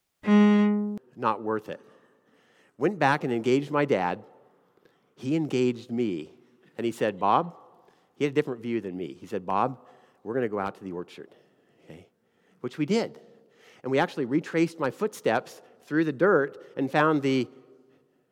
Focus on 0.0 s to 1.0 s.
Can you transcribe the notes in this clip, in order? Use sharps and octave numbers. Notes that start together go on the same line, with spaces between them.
G#3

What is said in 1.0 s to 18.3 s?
not worth it. Went back and engaged my dad. He engaged me, and he said, Bob, he had a different view than me. He said, Bob, we're going to go out to the orchard which we did. And we actually retraced my footsteps through the dirt and found the